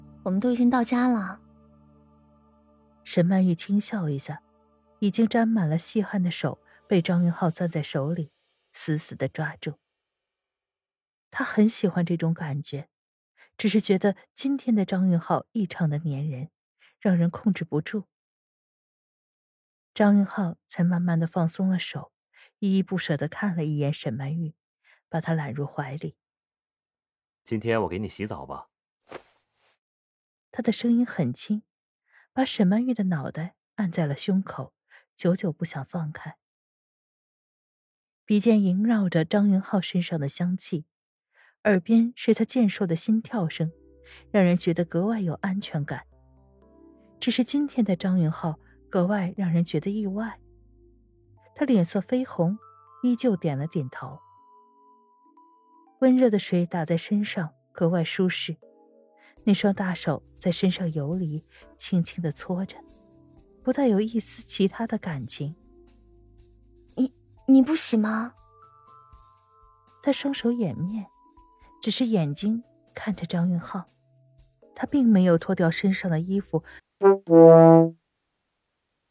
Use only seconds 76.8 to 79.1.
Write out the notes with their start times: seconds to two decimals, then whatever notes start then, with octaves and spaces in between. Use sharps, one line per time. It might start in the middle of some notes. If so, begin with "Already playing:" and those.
77.02 G3
77.30 E3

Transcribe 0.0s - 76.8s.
我们都已经到家了。沈曼玉轻笑一下，已经沾满了细汗的手被张云浩攥在手里，死死的抓住。他很喜欢这种感觉，只是觉得今天的张云浩异常的粘人，让人控制不住。张云浩才慢慢的放松了手，依依不舍的看了一眼沈曼玉，把她揽入怀里。今天我给你洗澡吧。他的声音很轻，把沈曼玉的脑袋按在了胸口，久久不想放开。鼻尖萦绕着张云浩身上的香气，耳边是他健硕的心跳声，让人觉得格外有安全感。只是今天的张云浩格外让人觉得意外。他脸色绯红，依旧点了点头。温热的水打在身上，格外舒适。那双大手在身上游离，轻轻的搓着，不带有一丝其他的感情。你你不洗吗？他双手掩面，只是眼睛看着张云浩。他并没有脱掉身上的衣服，